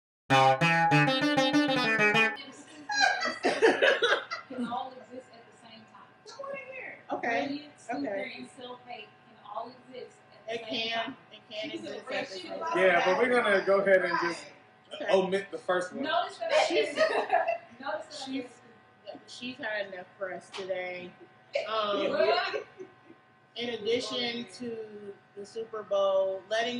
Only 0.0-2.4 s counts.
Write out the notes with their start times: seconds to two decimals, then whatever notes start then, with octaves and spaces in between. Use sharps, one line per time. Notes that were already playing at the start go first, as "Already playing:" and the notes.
0.30 C3
0.61 E3
0.91 D3
1.07 C4
1.21 D4
1.37 C4
1.53 D4
1.68 C4
1.76 B3
1.84 A3
1.99 G#3
2.14 A3